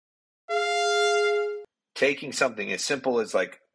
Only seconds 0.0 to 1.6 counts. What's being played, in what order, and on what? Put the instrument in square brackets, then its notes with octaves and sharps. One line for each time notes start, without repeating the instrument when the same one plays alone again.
[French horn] G#4 [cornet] F5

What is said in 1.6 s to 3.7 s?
taking something as simple as like